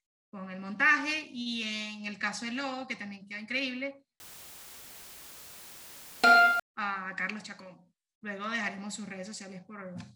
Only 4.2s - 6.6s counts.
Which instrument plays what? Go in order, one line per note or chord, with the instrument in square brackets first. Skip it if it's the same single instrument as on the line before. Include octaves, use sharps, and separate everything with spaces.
[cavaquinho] F5